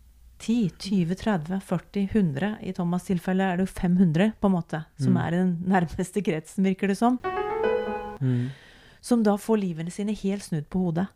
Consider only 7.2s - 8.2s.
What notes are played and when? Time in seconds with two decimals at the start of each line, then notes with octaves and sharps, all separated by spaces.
7.24 F#4
7.36 G#4
7.50 A4
7.64 G#3 B4
7.87 G#3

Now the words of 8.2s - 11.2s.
Mm. Som da får livene sine helt snudd på hodet.